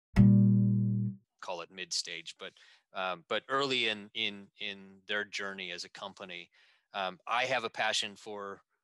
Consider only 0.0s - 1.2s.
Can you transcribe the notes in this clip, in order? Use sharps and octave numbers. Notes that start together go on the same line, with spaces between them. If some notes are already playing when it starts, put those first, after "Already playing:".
A#2 G3